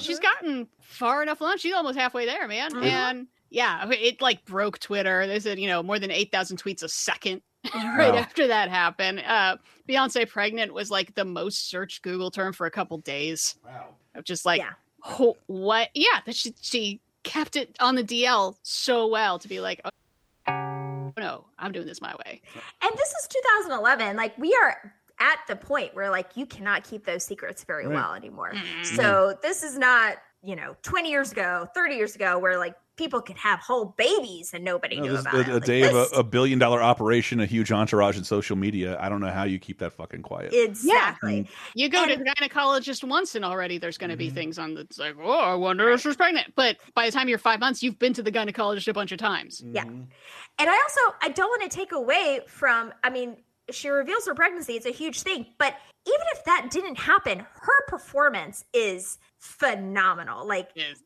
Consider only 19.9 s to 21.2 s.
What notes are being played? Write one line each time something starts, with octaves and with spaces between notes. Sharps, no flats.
C#3 G4 F#5 G#5 A#5